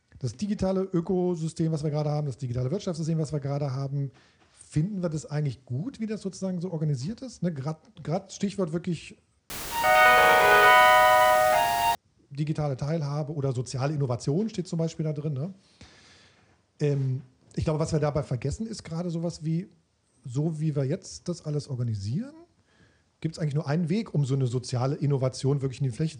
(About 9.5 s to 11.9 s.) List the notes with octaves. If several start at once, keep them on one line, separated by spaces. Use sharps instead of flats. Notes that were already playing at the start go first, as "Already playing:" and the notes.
A#5
D#5 F#5
D#5 F#5
B4 D#5
A#4 C#5 G#5
A#4
G#4 B4
B4 D#5
D#5 F#5 B5
F5 G#5 A#5